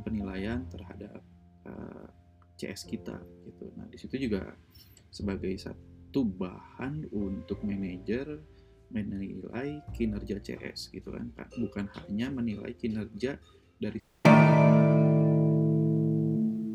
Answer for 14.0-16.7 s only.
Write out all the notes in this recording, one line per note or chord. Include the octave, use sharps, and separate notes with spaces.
A2 D#3 D5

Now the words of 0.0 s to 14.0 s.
penilaian terhadap uh, CS kita gitu. Nah di situ juga sebagai satu bahan untuk manajer menilai kinerja CS gitu kan, bukan hanya menilai kinerja dari